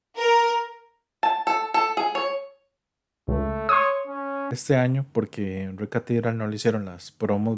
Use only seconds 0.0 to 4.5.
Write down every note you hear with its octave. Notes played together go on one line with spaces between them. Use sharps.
A#4
A5
A4
A4
G#4
C#5
C#2 A3
C#5 C6 D#6
C#4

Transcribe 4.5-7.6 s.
este año, porque en Red Cathedral no lo hicieron, las promos